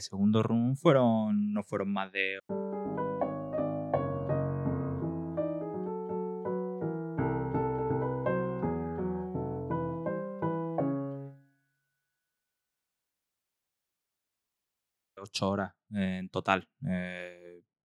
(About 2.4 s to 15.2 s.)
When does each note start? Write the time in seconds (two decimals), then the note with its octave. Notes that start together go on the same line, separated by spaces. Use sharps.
2.49 G3 A4
2.72 G#4
2.85 G#1
2.97 B4
3.21 G#1 C#5
3.53 D#5
3.58 G#1 D5
3.94 F#1 C#5
4.29 F#1 D#5
4.65 F2
5.02 E3
5.37 D#4 D5
5.61 G#4
5.74 F#3
5.86 A4
6.09 F#3 A4
6.45 F#3 B4
6.81 E3 A#4
7.17 C2 A4
7.54 C2 A4
7.78 A4
7.90 C2
8.02 B4
8.26 F#3 C5
8.62 E2 G#4
8.98 F#3
9.34 F1 A4
9.70 E3 B4
10.06 G3 C5
10.42 E3 B4
10.78 C#3 C#5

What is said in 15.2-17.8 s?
8 horas en total. Eh,